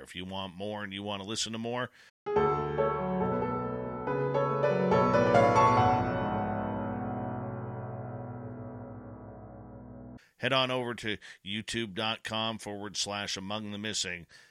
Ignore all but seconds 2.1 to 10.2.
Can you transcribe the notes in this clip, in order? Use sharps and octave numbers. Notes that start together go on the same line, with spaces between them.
G#4
D2 A4
A3
A3 A4 C#5
F#3
B1 A4
B4
A3 A4
A3
A3
C#3 G#4 B4
C#3
A4 C#5
A3
B4 D5
F#3
B1 A4 C#5
A2 B4 D5
D5
A2 C#5 F5
B1 A5 C#6
A1 F#5 A5
F3
G#2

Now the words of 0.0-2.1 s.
If you want more and you want to listen to more,